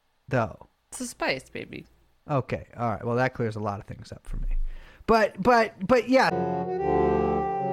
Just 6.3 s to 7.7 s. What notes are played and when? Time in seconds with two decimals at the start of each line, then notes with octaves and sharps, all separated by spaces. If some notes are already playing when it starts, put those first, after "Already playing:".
Already playing: F#2 C#3 F3 F#4
6.66 F#4
6.77 D2 D3 F3 G4
7.55 C#3 F#3